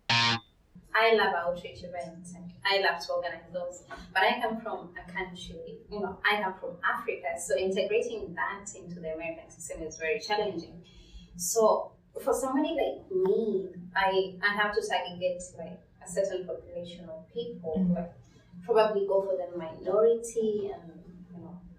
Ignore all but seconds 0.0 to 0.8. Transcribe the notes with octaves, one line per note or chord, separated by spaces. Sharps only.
A#2